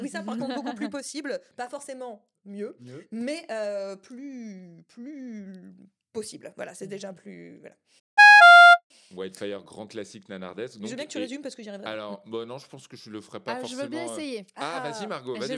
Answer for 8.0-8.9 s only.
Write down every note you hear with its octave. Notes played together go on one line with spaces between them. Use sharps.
G#5
F5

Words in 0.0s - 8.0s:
Oui, ça, par contre, beaucoup plus possible. Pas forcément mieux, Mieux. mais euh, plus, plus possible. Voilà, c'est déjà plus. Voilà.